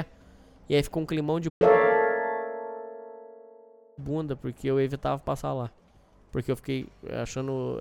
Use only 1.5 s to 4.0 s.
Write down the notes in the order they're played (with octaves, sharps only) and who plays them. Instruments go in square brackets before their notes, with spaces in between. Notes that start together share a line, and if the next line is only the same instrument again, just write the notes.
[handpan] A4 A#4 C#5 D5 E5 F5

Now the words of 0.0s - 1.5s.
é. E aí ficou um climão de